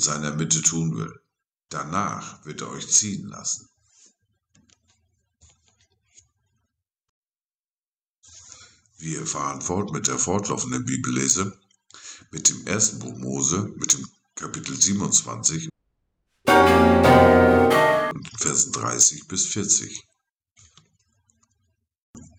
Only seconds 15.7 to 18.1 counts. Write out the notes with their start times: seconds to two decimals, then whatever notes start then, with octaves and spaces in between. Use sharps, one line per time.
16.48 F2 C#4 D#4 F#4 G4 A#4 G5
16.66 A#3
17.03 F#2 C3 D#3 B3 A#4 D#5 F5
17.70 A3 D4 G#4 D#5